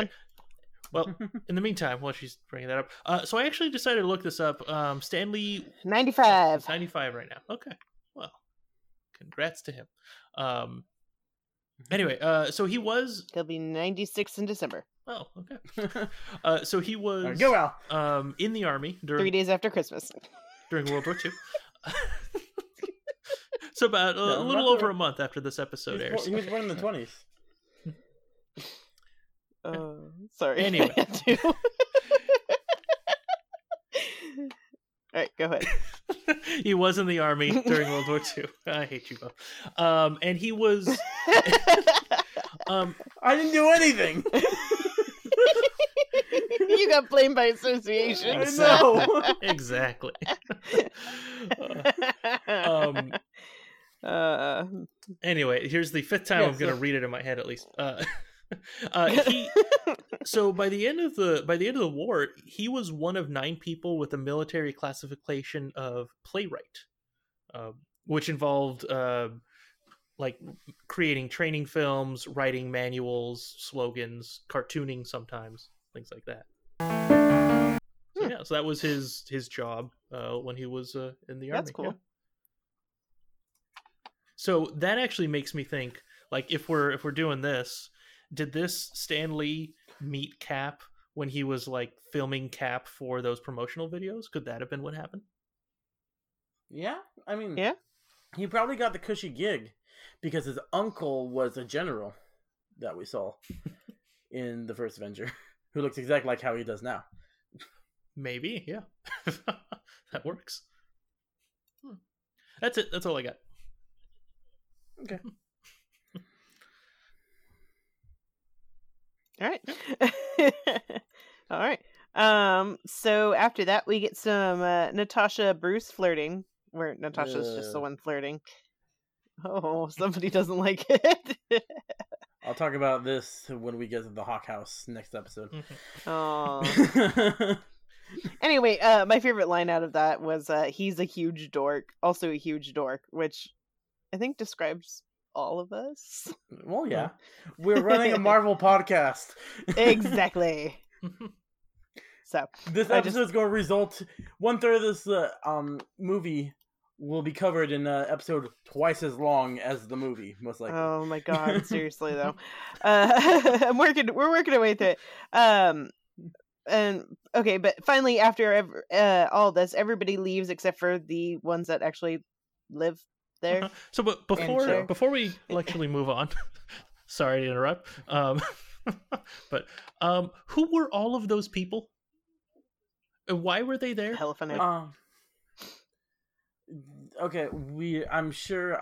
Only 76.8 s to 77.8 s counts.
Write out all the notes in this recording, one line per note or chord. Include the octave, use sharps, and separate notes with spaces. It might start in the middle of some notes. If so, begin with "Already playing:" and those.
Already playing: E3
A3
A3 D4
D2
A#3